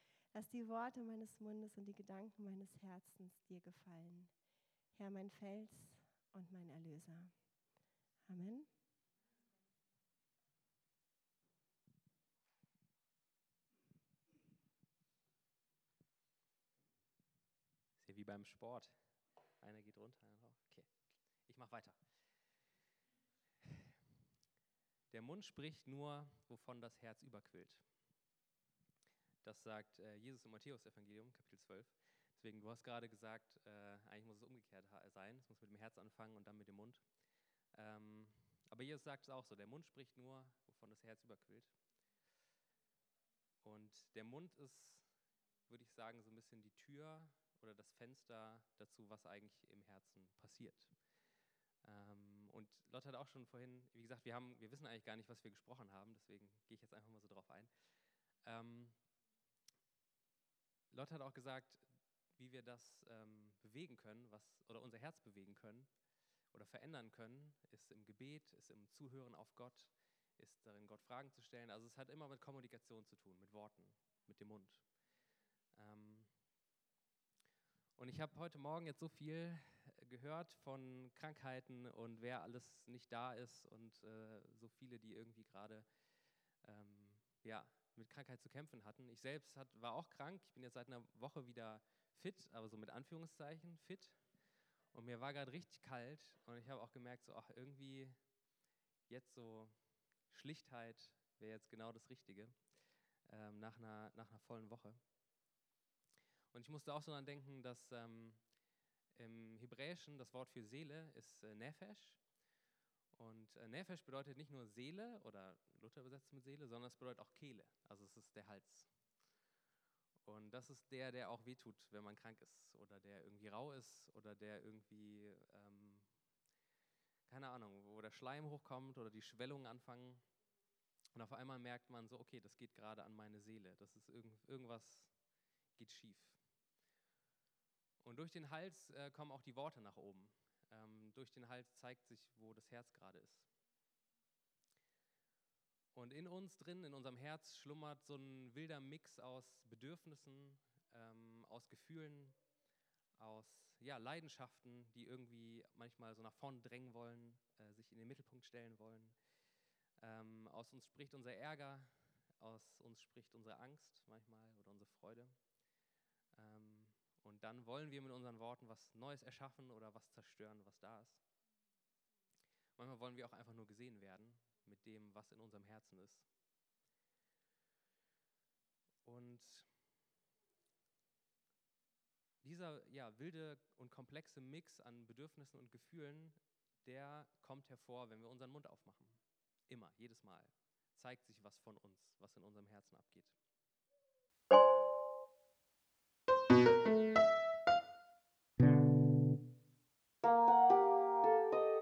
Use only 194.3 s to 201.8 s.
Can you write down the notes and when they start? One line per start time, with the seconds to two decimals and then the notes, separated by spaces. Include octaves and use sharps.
194.51 C5 D5 G#5 C6
196.28 C5
196.50 B2
196.66 A#4
196.85 A3
197.16 E5
197.67 F5
198.60 B2 D3
200.24 A#3
200.48 F#5
200.70 G4
201.24 A4
201.52 D#5